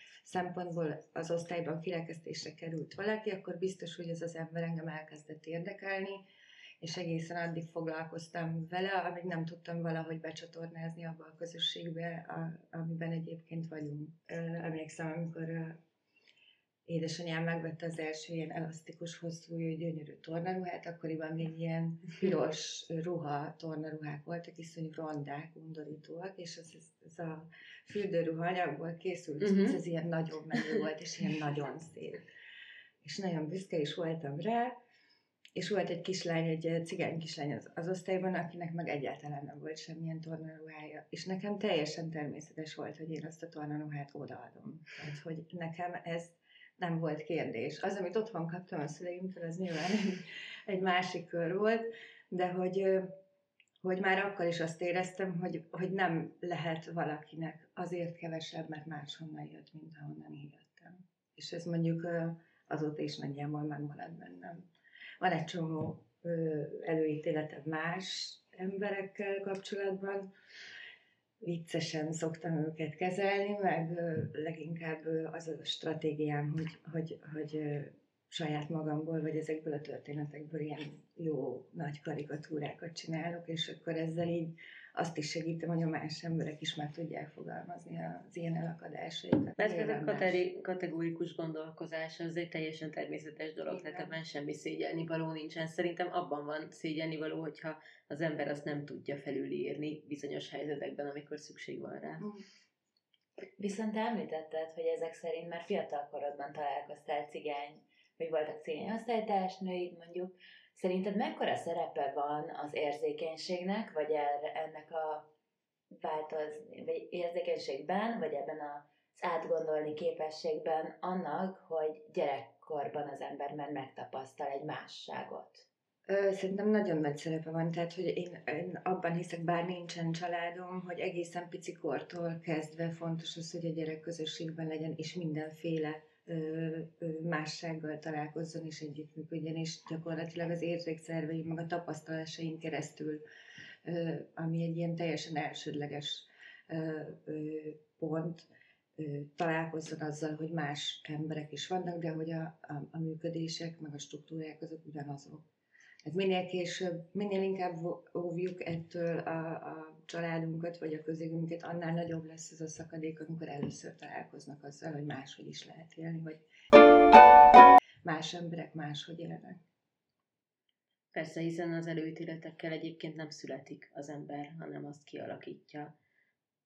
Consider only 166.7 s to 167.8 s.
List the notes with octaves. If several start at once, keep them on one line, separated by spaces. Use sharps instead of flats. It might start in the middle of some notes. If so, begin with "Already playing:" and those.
D4 F4 A4 D5
B4 D5 F#5 A5
C#4 F#4 B4 F#5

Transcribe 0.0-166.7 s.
szempontból az osztályban kirekesztésre került valaki, akkor biztos, hogy ez az ember engem elkezdett érdekelni, és egészen addig foglalkoztam vele, amíg nem tudtam valahogy becsatornázni abba a közösségbe, a, amiben egyébként vagyunk. Emlékszem, amikor édesanyám megvette az első ilyen elasztikus, hosszú, gyönyörű tornaruhát, akkoriban még ilyen piros ruha tornaruhák voltak, iszonyú rondák, undorítóak, és az, ez, ez a fürdőruha anyagból készült, uh-huh. ez ilyen nagyon menő volt, és ilyen nagyon szép. És nagyon büszke is voltam rá, és volt egy kislány, egy cigány kislány az, az osztályban, akinek meg egyáltalán nem volt semmilyen tornaruhája. És nekem teljesen természetes volt, hogy én azt a tornaruhát odaadom. Tehát, hogy nekem ez nem volt kérdés. Az, amit otthon kaptam a szüleimtől, az nyilván egy, egy másik kör volt, de hogy, hogy már akkor is azt éreztem, hogy, hogy nem lehet valakinek azért kevesebb, mert máshonnan jött, mint ahonnan én jöttem. És ez mondjuk azóta is nagyjából megmaradt bennem. Van egy csomó előítéletem más emberekkel kapcsolatban, viccesen szoktam őket kezelni, meg leginkább az a stratégiám, hogy, hogy, hogy saját magamból, vagy ezekből a történetekből ilyen jó nagy karikatúrákat csinálok, és akkor ezzel így azt is segítem, hogy a más emberek is már tudják fogalmazni az ilyen elakadásaikat. Mert ez a kategórikus gondolkozás az egy teljesen természetes dolog, Igen. tehát ebben semmi szégyelni való nincsen. Szerintem abban van szégyelni való, hogyha az ember azt nem tudja felülírni bizonyos helyzetekben, amikor szükség van rá. Mm. Viszont említetted, hogy ezek szerint már fiatal korodban találkoztál cigány, vagy voltak cigány osztálytársnőid mondjuk, Szerinted mekkora szerepe van az érzékenységnek, vagy ennek a változ, vagy érzékenységben, vagy ebben az átgondolni képességben annak, hogy gyerekkorban az ember már megtapasztal egy másságot? Szerintem nagyon nagy szerepe van, tehát hogy én, én abban hiszek, bár nincsen családom, hogy egészen pici kortól kezdve fontos az, hogy a gyerek közösségben legyen, és mindenféle mássággal találkozzon és együttműködjen, és gyakorlatilag az érzékszerveim, meg a tapasztalásaink keresztül, ami egy ilyen teljesen elsődleges pont, találkozzon azzal, hogy más emberek is vannak, de hogy a, a, a működések, meg a struktúrák azok ugyanazok. Hát minél később, minél inkább óvjuk ettől a, a családunkat, vagy a közégünket, annál nagyobb lesz ez a szakadék, amikor először találkoznak azzal, hogy máshogy is lehet élni, vagy